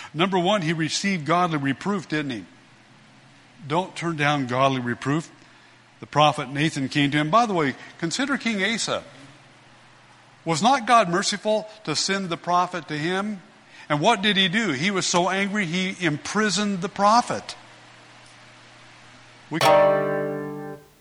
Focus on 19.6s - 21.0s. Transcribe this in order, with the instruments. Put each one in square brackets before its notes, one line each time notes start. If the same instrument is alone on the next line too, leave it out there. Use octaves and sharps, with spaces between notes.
[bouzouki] D3 G3 [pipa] D#3 E5 C#6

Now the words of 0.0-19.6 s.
Number one, he received godly reproof, didn't he? Don't turn down godly reproof the prophet Nathan came to him. By the way, consider King Asa. Was not God merciful to send the prophet to him? And what did he do? He was so angry he imprisoned the prophet. We